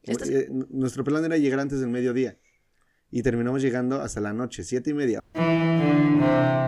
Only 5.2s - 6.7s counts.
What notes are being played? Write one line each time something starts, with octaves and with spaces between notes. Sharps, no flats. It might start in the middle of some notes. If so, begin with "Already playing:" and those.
E3
D3
C3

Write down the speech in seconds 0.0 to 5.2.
Eh, Nuestro plan era llegar antes del mediodía. Y terminamos llegando hasta la noche, siete y media.